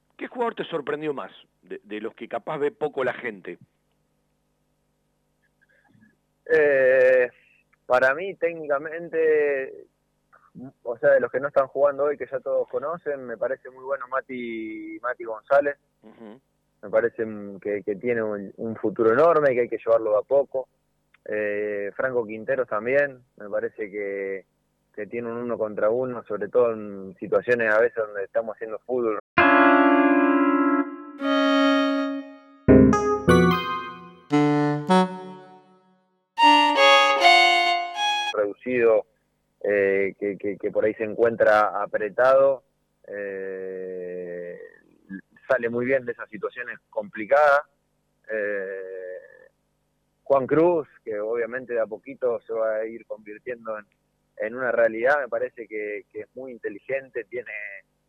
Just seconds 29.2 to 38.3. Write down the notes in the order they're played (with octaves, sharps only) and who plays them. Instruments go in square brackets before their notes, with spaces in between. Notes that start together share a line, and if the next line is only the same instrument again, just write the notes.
[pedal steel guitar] C#4 D4 E4 F4
[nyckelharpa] C#4 D#5
[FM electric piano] D2 G#2 C3 D#3
G#4
F2 B2 F#5 C#6 D6 B6
C6 D#6 G6
[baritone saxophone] D3
F#3
[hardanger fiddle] D4 A#5
G#4 C#5
F4 F#5
G#5